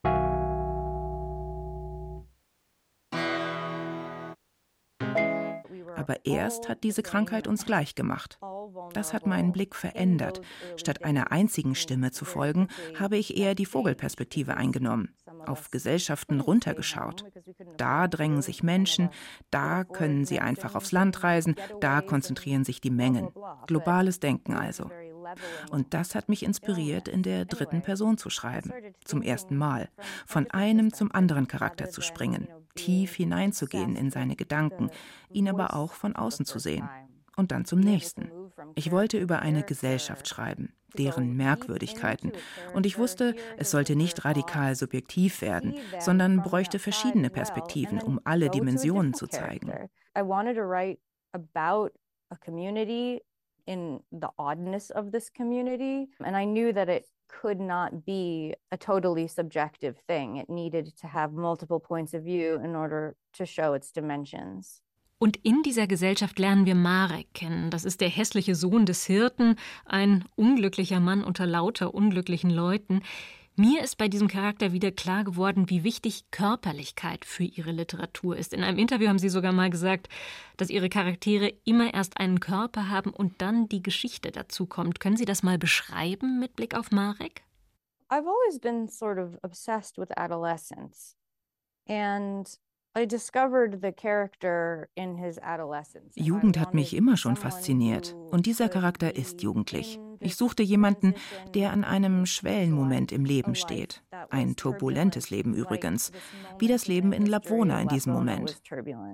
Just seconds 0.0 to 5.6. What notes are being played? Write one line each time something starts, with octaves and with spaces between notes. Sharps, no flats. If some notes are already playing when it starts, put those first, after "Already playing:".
B1 D#3 F#4 E5 F5 G#5
E2 B2 E3
C3 G#3
E3 G#3 C#4 E5 C7